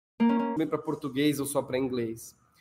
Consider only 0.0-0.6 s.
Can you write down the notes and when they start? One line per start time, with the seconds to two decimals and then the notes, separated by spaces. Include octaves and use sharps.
0.20 A#3
0.29 C#4
0.39 C#4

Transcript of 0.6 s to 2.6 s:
bem para português ou só para inglês,